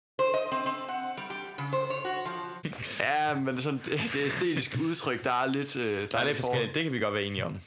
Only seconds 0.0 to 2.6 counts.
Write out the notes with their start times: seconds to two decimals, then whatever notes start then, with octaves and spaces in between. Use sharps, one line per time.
0.19 C5
0.34 D#5
0.52 C4
0.66 C4
0.88 F#5
1.17 G3
1.30 G4
1.58 C#3
1.73 C5
1.90 C#5
2.05 F#4
2.25 F3